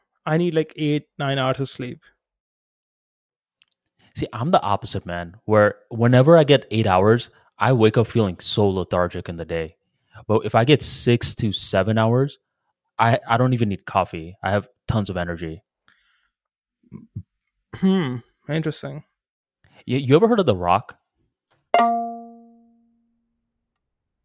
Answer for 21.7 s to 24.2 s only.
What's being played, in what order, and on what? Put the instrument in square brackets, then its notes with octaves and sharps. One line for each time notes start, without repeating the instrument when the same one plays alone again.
[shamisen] A#3 F5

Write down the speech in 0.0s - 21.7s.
I need like eight, nine hours of sleep. See, I'm the opposite, man, where whenever I get eight hours, I wake up feeling so lethargic in the day. But if I get six to seven hours, I, I don't even need coffee. I have tons of energy. Hmm. Interesting. You, you ever heard of The Rock?